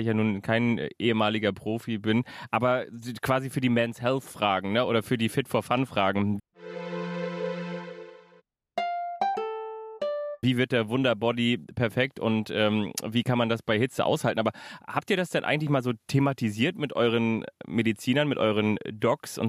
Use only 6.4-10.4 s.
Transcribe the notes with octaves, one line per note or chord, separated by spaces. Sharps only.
F3 A4 B4 C5
F5
G5
A4
D5